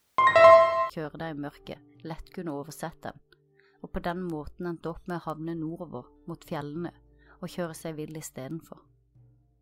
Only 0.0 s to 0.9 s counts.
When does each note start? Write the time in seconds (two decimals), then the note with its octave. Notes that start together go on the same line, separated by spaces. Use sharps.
0.18 C6
0.27 A#6
0.36 E5
0.44 C6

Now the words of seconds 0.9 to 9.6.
kjøre der i mørket, lett kunne oversett den, og på den måten endte opp med å havne nordover mot fjellene og kjøre seg vill istedenfor.